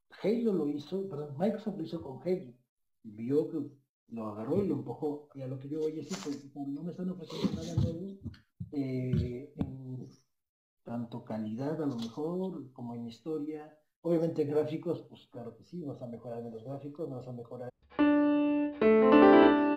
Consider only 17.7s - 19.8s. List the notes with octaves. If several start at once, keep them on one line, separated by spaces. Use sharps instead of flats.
D4
A3
C4
D4
G4
E4
D4